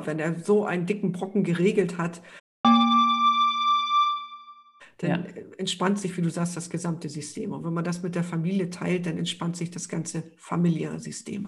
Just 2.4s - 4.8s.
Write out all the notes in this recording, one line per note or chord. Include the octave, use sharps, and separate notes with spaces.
A#3 D6